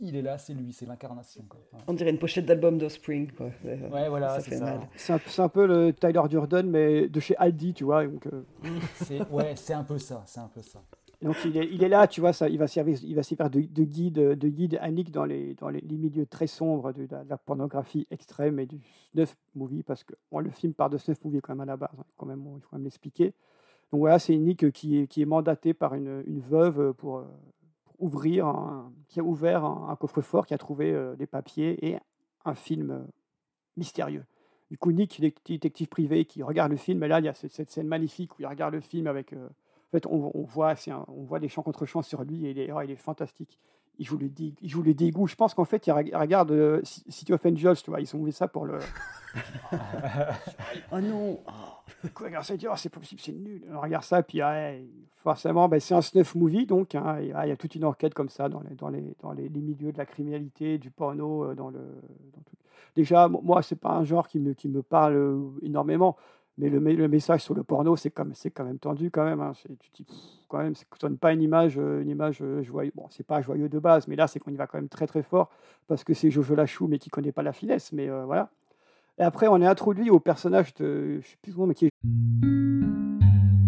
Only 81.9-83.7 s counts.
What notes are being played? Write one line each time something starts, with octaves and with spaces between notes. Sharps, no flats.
A#2
C#4
G#3
G2